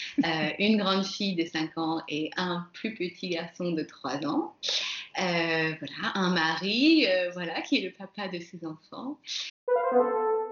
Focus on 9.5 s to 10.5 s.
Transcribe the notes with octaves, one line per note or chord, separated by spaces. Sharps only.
B4
F5
C5
B3
A4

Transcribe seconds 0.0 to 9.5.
euh, une grande fille de 5 ans et un plus petit garçon de 3 ans. voilà, un mari, voilà, qui est le papa de ses enfants.